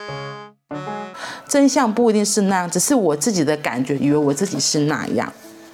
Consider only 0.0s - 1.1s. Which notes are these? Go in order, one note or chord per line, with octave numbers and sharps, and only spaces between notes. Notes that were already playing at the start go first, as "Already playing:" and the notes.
Already playing: G#3
C#3 C#4
D3 F#3 D4
G#3 G#4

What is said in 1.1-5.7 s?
真相不一定是那样，只是我自己的感觉，以为我自己是那样。